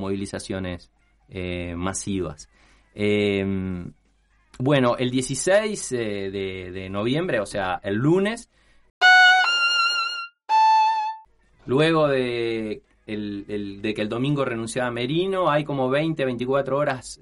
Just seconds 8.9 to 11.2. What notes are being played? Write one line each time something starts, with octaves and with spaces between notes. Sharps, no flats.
F#5
F6
A5